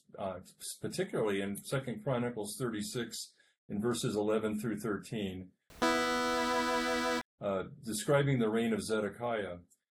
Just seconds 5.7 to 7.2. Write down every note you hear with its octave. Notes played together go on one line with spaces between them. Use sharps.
B3 E4